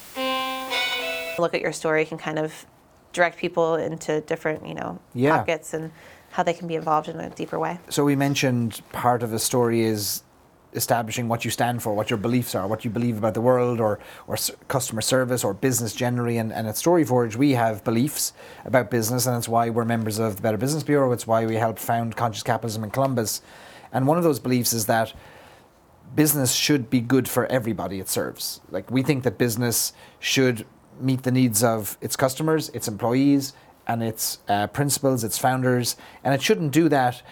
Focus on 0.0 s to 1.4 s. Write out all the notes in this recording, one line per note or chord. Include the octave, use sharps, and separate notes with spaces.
C4
B4 F#5
E5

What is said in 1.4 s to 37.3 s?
look at your story can kind of direct people into different you know yeah. pockets and how they can be involved in a deeper way. So we mentioned part of the story is establishing what you stand for, what your beliefs are, what you believe about the world or, or customer service or business generally. And, and at StoryForge, we have beliefs about business, and that's why we're members of the Better Business Bureau. It's why we helped found Conscious Capitalism in Columbus. And one of those beliefs is that business should be good for everybody it serves. Like, we think that business should meet the needs of its customers, its employees, and its uh, principals, its founders, and it shouldn't do that.